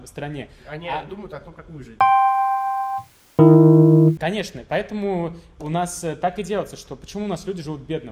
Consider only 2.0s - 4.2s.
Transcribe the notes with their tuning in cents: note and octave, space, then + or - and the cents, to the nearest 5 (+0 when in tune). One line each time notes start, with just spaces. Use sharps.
G5 +0 C6 +0
D#3 +0 E4 +15